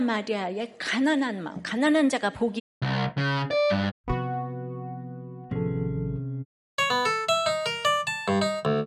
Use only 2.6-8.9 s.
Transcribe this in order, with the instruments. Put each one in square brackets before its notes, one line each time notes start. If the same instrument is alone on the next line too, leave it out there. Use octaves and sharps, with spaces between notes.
[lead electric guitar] C2
C#3
D5
G2
[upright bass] C3 F3 [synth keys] B3 F#4
[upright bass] A1 D#3 [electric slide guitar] C3 C#4 G#4 [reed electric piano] F3 A4
[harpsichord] C#5
B3
A4
E5
D#4
A#4
D5
A5
G2
D#4
D2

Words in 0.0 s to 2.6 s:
마리아의 가난한 마음, 가난한 자가 복이